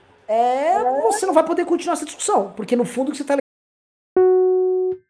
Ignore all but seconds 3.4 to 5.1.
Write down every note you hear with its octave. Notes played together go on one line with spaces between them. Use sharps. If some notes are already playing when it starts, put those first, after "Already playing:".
F#4